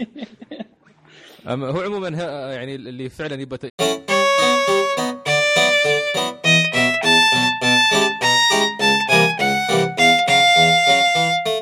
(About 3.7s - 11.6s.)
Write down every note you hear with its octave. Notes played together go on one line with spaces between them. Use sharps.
F#3 A3 C#4 E4
G3 C#5
B3 D#4
G3
B3 D#4
D3 D5
F#3 B3 E4
D3
F#3 B3 E4
E2 D#5
B2 F#3 E5
E2 A5
B2 F#3
B2 A5
G#3 C#4 E4 G4
B2 A#5
G#3 C#4 E4 G4
C#2 A5
C3 E3 G3 A#3 G#5
C#2 F#5
C3 E3 G3 A#3
E2 F5
C#3 F#3 F5
E2
C#3 F#3
E3
A3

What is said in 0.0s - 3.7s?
هو عموما يعني اللي فعلا يبغى